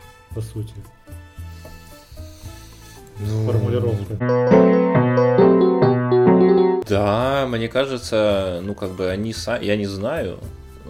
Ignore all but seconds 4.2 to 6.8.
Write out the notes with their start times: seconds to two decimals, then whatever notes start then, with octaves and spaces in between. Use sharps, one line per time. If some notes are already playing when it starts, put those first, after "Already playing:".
Already playing: B2
4.29 B4
4.47 B4
4.51 F#3 A3 C4 C5
4.73 B4
4.95 B2
5.17 B4
5.38 F#3 A3 C4 G4
5.61 F#4
5.82 B2 G4
6.12 F#4
6.26 F#3 A3 C4
6.41 F#4
6.49 G4
6.58 F#4